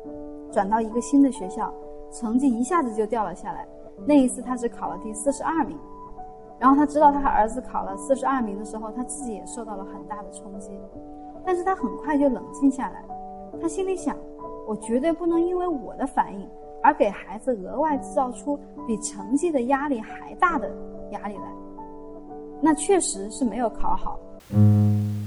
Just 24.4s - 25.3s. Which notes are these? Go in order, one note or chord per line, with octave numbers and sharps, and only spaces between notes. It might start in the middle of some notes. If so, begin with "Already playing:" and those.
G#2